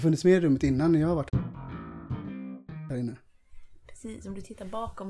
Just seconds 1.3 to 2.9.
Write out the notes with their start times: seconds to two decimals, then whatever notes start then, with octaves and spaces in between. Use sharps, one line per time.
1.33 A#2 E3 F#3 B3
1.54 F1
1.68 A1 D#2
2.10 G2 D3 F3 A3
2.24 G3 C4
2.69 D#3